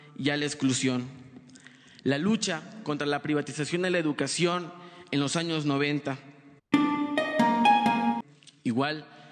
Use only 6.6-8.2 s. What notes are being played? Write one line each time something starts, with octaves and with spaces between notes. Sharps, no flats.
D4
D#5
A#3
G#5
A#3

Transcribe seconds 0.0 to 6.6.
y a la exclusión. La lucha contra la privatización de la educación en los años 90.